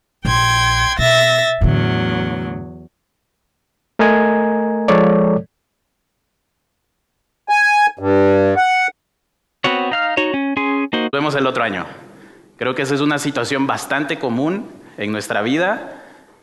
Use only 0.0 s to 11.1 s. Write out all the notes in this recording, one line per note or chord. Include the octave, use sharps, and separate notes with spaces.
A#1 G5 C6 G#6
B2 E5 A6 A#6
E2 A2 D3 F#3
A3 A#4 D#5 G#5 A#5 G#6
F3 G#3 A4 C#5 D5
G#5
G2
F#5
B3 C4 F#4 C#5
D#4 F5 F6
D#4 F#4 C#5
C#4
C#4 G#4 C6
A#3 D#4 F#4 C5